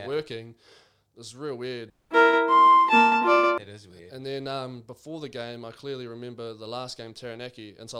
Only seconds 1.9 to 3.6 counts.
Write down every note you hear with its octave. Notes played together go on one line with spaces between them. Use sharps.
E4 A#4
C6
A#3 A5
F4 D5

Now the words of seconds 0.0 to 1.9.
yeah. working. It was real weird.